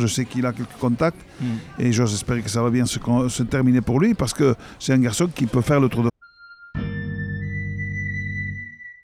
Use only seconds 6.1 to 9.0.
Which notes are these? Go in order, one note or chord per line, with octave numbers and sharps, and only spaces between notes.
F6
G1 D#2 A#3 A6
B6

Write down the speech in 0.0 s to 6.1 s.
Je sais qu'il a quelques contacts mm. et j'ose espérer que ça va bien se, se, terminer pour lui parce que c'est un garçon qui peut faire le Tour de